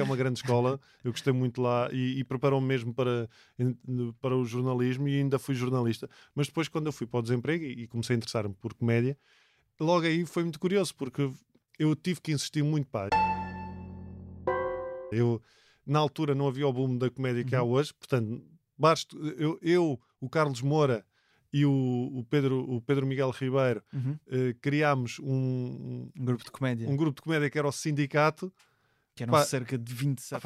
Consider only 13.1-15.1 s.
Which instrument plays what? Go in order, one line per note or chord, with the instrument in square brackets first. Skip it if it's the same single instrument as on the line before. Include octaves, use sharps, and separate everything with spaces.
[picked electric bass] F1 F#3 [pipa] A5
[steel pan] F#4 C5 B5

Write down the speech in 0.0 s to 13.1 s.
uma grande escola. Eu gostei muito lá e, e preparou-me mesmo para, para o jornalismo e ainda fui jornalista. Mas depois, quando eu fui para o desemprego e, e comecei a interessar-me por comédia, logo aí foi muito curioso, porque eu tive que insistir muito, pá.